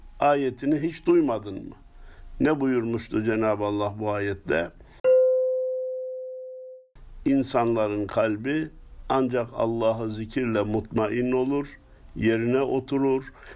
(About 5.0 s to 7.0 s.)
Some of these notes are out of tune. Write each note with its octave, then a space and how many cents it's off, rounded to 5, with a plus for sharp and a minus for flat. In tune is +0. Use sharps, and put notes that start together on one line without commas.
C5 -30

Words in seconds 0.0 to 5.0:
ayetini hiç duymadın mı? Ne buyurmuştu Cenab-ı Allah bu ayette?